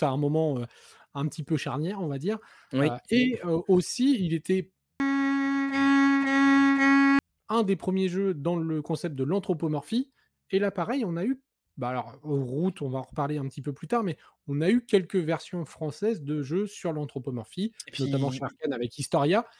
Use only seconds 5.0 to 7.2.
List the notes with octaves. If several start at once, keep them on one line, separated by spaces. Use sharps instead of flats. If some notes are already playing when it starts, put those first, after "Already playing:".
Already playing: C#4
C#4
C#4
C#4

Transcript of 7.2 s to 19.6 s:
un des premiers jeux dans le concept de l'anthropomorphie. Et là, pareil, on a eu bah alors, route, on va en reparler un petit peu plus tard, mais on a eu quelques versions françaises de jeux sur l'anthropomorphie, notamment chez Arkane avec Historia.